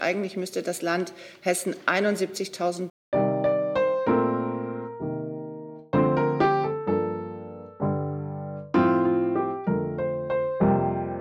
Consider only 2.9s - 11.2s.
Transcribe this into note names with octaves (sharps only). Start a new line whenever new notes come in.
C3 D#3 G3 D5
D5
C5
A#2 A3 C4 A#4
C3 D#3 A#3
D3 F3 A3 C4 C5
A#4
G4
A4
G2 F3 A#3 A4
G2 D3 G3
A2 F3 C4 F4
F4
G4
F2 D3 A3 A#4
C5
C5
F2 C3 G3 A#3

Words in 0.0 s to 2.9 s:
Eigentlich müsste das Land Hessen 71.000